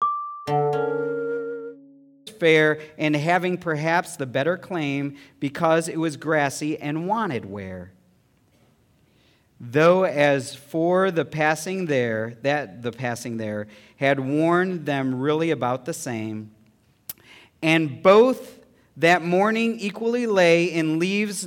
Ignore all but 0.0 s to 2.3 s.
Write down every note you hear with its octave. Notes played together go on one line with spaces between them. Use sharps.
D6
D3 A4
C#4 A#4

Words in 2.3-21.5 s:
fair, and having perhaps the better claim because it was grassy and wanted wear. Though as for the passing there, that the passing there had warned them really about the same, and both that morning equally lay in leaves